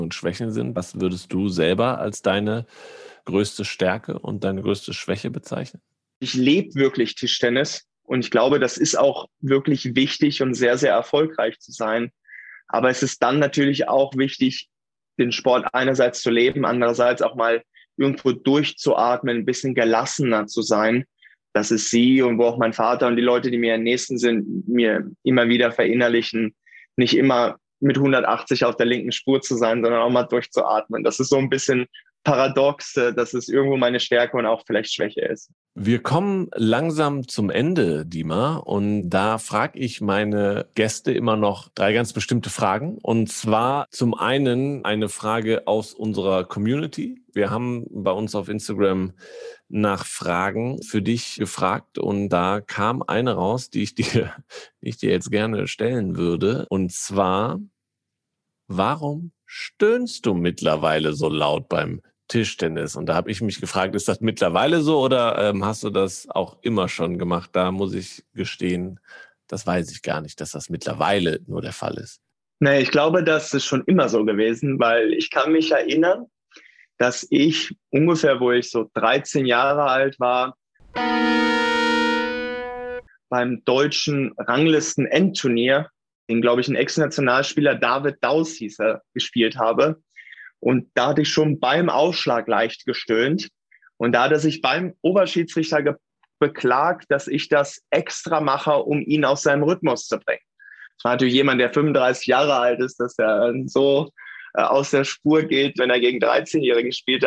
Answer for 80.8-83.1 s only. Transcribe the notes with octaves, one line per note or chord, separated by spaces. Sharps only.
A#3 D#4 A#4 B4 F#5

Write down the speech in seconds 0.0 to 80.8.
und Schwächen sind. Was würdest du selber als deine größte Stärke und deine größte Schwäche bezeichnen? Ich lebe wirklich Tischtennis und ich glaube, das ist auch wirklich wichtig und sehr, sehr erfolgreich zu sein. Aber es ist dann natürlich auch wichtig, den Sport einerseits zu leben, andererseits auch mal irgendwo durchzuatmen, ein bisschen gelassener zu sein das ist sie und wo auch mein Vater und die Leute, die mir am nächsten sind, mir immer wieder verinnerlichen, nicht immer mit 180 auf der linken Spur zu sein, sondern auch mal durchzuatmen. Das ist so ein bisschen paradox, dass es irgendwo meine Stärke und auch vielleicht Schwäche ist. Wir kommen langsam zum Ende, Dima, und da frage ich meine Gäste immer noch drei ganz bestimmte Fragen. Und zwar zum einen eine Frage aus unserer Community. Wir haben bei uns auf Instagram nach Fragen für dich gefragt und da kam eine raus, die ich dir, die ich dir jetzt gerne stellen würde. Und zwar, warum stöhnst du mittlerweile so laut beim Tischtennis. Und da habe ich mich gefragt, ist das mittlerweile so oder ähm, hast du das auch immer schon gemacht? Da muss ich gestehen, das weiß ich gar nicht, dass das mittlerweile nur der Fall ist. Nee, ich glaube, das ist schon immer so gewesen, weil ich kann mich erinnern, dass ich ungefähr, wo ich so 13 Jahre alt war,